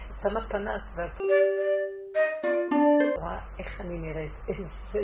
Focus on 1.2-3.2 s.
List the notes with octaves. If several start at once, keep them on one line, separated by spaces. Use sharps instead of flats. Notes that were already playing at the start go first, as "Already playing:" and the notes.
Already playing: G4
D5
D5
D#5
F4 D5
D4 D5
C5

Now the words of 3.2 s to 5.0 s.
רואה איך אני נראית.